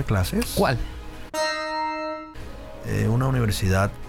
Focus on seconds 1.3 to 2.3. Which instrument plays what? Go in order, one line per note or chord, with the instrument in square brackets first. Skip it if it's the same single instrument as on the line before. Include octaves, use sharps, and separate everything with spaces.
[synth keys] D#4 A#5 E6 C7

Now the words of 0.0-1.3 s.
clases? ¿Cuál?